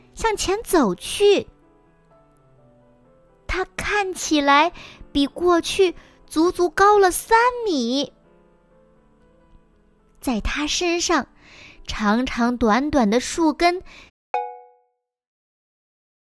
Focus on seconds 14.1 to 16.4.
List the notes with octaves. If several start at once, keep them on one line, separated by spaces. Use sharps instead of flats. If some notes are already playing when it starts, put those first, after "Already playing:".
B4 F#5 G#5